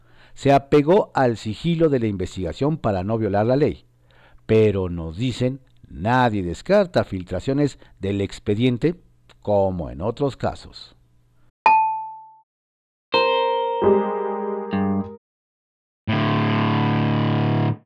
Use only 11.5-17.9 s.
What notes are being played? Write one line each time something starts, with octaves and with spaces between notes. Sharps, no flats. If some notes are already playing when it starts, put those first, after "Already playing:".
A5
A#4 C5
G3 G#3 G4
G2
A2 D3